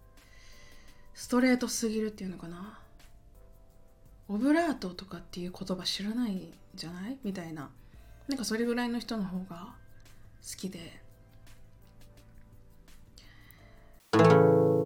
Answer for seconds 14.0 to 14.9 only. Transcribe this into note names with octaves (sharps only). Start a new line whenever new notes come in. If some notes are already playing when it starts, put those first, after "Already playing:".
A2
E3
A3
C#3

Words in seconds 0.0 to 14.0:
ストレートすぎるっていうのかな？オブラートとかっていう言葉知らないんじゃない？みたいな。なんかそれぐらいの人の方が好きで。